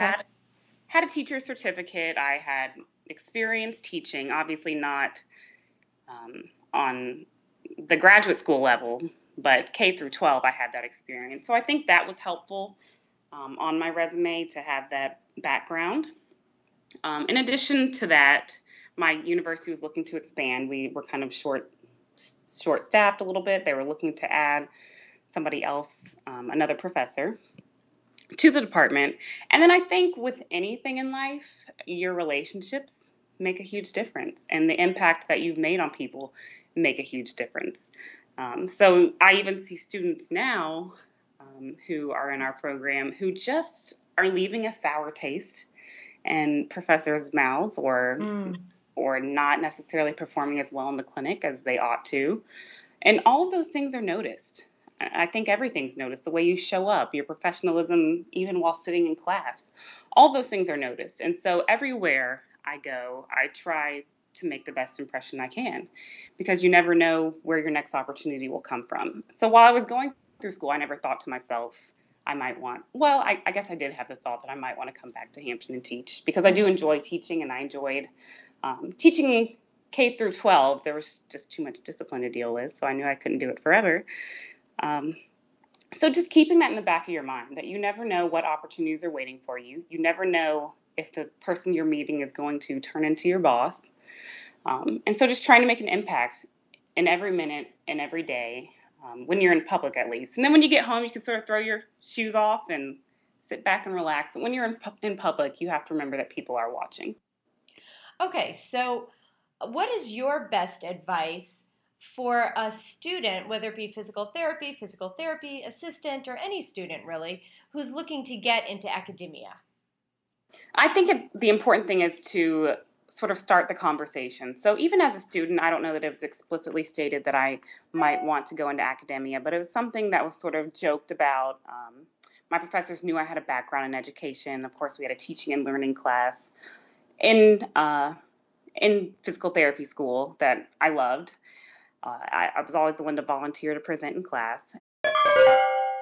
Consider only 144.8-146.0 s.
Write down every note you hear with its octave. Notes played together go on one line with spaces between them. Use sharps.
D#5
D6
D5
C5
G5